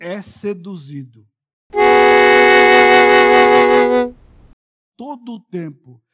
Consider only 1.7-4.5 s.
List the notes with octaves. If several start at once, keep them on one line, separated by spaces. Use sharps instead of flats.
B3 F#4 G#4